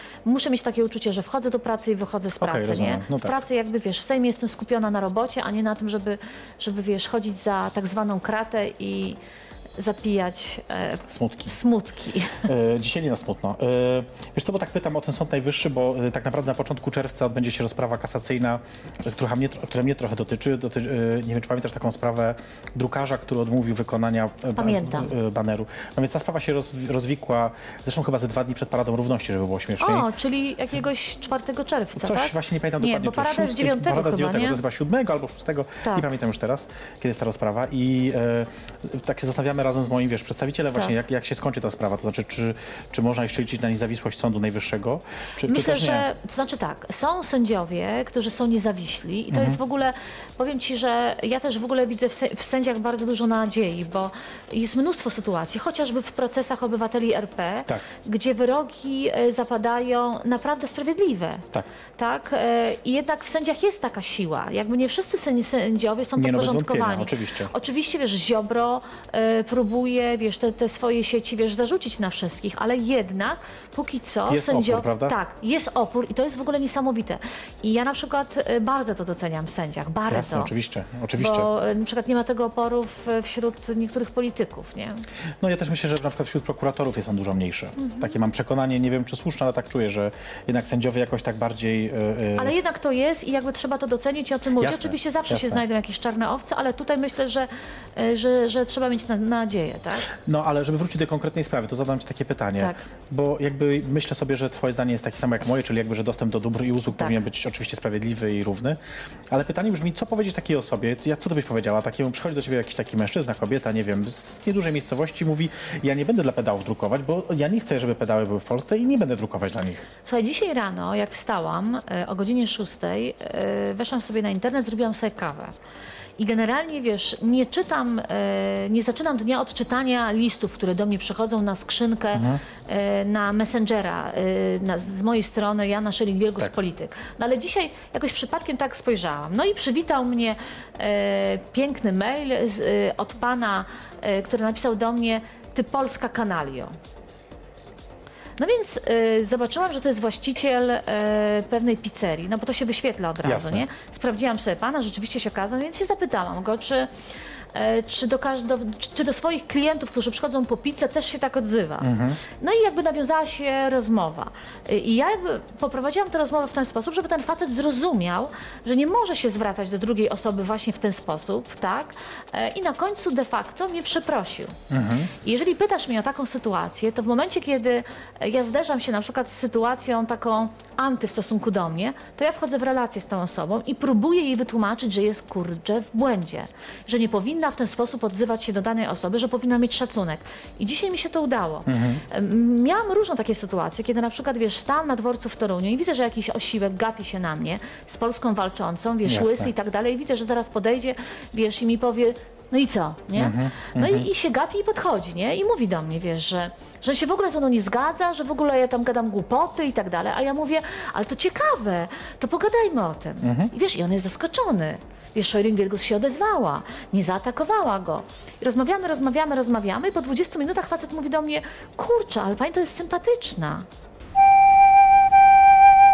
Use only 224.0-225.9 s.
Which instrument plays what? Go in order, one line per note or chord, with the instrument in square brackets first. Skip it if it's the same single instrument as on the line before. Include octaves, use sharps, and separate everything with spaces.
[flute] G5
G5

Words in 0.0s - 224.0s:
muszę mieć takie uczucie, że wchodzę do pracy i wychodzę z pracy, rozumiem. nie? No w tak. pracy jakby wiesz, w Sejmie jestem skupiona na robocie, a nie na tym, żeby, żeby wiesz, chodzić za tak zwaną kratę i zapijać e, Smutki. smutki. E, dzisiaj nie na smutno. E, wiesz co, bo tak pytam o ten Sąd Najwyższy, bo e, tak naprawdę na początku czerwca odbędzie się rozprawa kasacyjna, która mnie, która mnie trochę dotyczy. doty, e, nie wiem, czy pamiętasz taką sprawę drukarza, który odmówił wykonania e, Pamiętam. e, baneru. No więc ta sprawa się roz, rozwikła, zresztą chyba ze dwa dni przed Paradą Równości, żeby było śmieszniej. O, czyli jakiegoś 4 czerwca, Coś tak? właśnie nie pamiętam nie, dokładnie. bo to parada jest szósty- 9 Parada z 9, to jest chyba 7 albo 6, Tak. nie pamiętam już teraz, kiedy jest ta rozprawa. I tak się zastanawiamy razem z moim, wiesz, przedstawicielem właśnie, Tak. jak, jak się skończy ta sprawa. To znaczy, czy, czy można jeszcze liczyć na niezawisłość Sądu Najwyższego, czy, czy Myślę, nie? że, to znaczy tak, są sędziowie, którzy są niezawiśli i to Mhm. jest w ogóle, powiem Ci, że ja też w ogóle widzę w, sę- w sędziach bardzo dużo nadziei, bo jest mnóstwo sytuacji, chociażby w procesach obywateli RP, Tak. gdzie wyroki e, zapadają naprawdę sprawiedliwe. Tak. Tak, e, i jednak w sędziach jest taka siła. Jakby nie wszyscy sędzi- sędziowie są Nie, no podporządkowani. wątpienia, oczywiście. Oczywiście, wiesz, Ziobro e, próbuje, wiesz, te, te swoje sieci, wiesz, zarzucić na wszystkich, ale jednak póki co Jest opór, prawda? Tak, jest opór i to jest w ogóle niesamowite. I ja na przykład e, bardzo to doceniam w sędziach, bardzo. Jasne, oczywiście, oczywiście. Bo e, na przykład nie ma tego oporu w, wśród niektórych polityków, nie? No ja też myślę, że na przykład wśród prokuratorów jest on dużo mniejszy. Mhm. Takie mam przekonanie, nie wiem czy słuszne, ale tak czuję, że jednak sędziowie jakoś tak bardziej... e, Ale jednak to jest i jakby trzeba to docenić i o tym mówić. Jasne, Oczywiście zawsze się jasne. znajdą jakieś czarne owce, ale tutaj myślę, że, że, że trzeba mieć na, nadzieję, tak? No, ale żeby wrócić do konkretnej sprawy, to zadam Ci takie pytanie. Tak. Bo jakby myślę sobie, że Twoje zdanie jest takie samo jak moje, czyli jakby, że dostęp do dóbr i usług Tak. powinien być oczywiście sprawiedliwy i równy. Ale pytanie brzmi, co powiedzieć takiej osobie? Ja, co Ty byś powiedziała? Takiemu przychodzi do Ciebie jakiś taki mężczyzna, kobieta, nie wiem, z niedużej miejscowości mówi, ja nie będę dla pedałów drukować, bo ja nie chcę, żeby pedały były w Polsce i nie będę drukować dla nich. Słuchaj, dzisiaj rano, jak wstałam e, o godzinie 6, e, weszłam sobie na internet, zrobiłam sobie kawę. I generalnie, wiesz, nie czytam, e, nie zaczynam dnia od czytania listów, które do mnie przychodzą na skrzynkę, e, na Messengera, e, na, z mojej strony, Jana Szeling-Wielgus, Tak. polityk. No ale dzisiaj jakoś przypadkiem tak spojrzałam. No i przywitał mnie piękny mail od pana, który napisał do mnie, ty polska kanalio. No więc y, zobaczyłam, że to jest właściciel y, pewnej pizzerii, no bo to się wyświetla od razu, Jasne. nie? Sprawdziłam sobie pana, rzeczywiście się okazał, więc się zapytałam go, czy, czy, do, każ- do, czy do swoich klientów, którzy przychodzą po pizzę, też się tak odzywa. No i jakby nawiązała się rozmowa. Y, I ja jakby poprowadziłam tę rozmowę w ten sposób, żeby ten facet zrozumiał, że nie może się zwracać do drugiej osoby właśnie w ten sposób, tak? E, I na końcu de facto mnie przeprosił. I jeżeli pytasz mnie o taką sytuację, to w momencie, kiedy e, ja zderzam się na przykład z sytuacją taką anty w stosunku do mnie, to ja wchodzę w relację z tą osobą i próbuję jej wytłumaczyć, że jest kurczę w błędzie, że nie powinna w ten sposób odzywać się do danej osoby, że powinna mieć szacunek. I dzisiaj mi się to udało. Em, Miałam różne takie sytuacje, kiedy na przykład, wiesz, stałam na dworcu w Toruniu i widzę, że jakiś osiłek gapi się na mnie z Polską walczącą, wiesz, Jasne. łysy i tak dalej, i widzę, że zaraz podejdzie, wiesz, i mi powie, No i co, nie? Mhm, No i, i się gapi i podchodzi, nie? I mówi do mnie, wiesz, że, że się w ogóle ze mną nie zgadza, że w ogóle ja tam gadam głupoty i tak dalej. A ja mówię, ale to ciekawe, to pogadajmy o tym. Mhm. I wiesz, i on jest zaskoczony. Wiesz, Szojring Wielgus się odezwała, nie zaatakowała go. I rozmawiamy, rozmawiamy, rozmawiamy i po 20 minutach facet mówi do mnie, kurczę, ale pani to jest sympatyczna.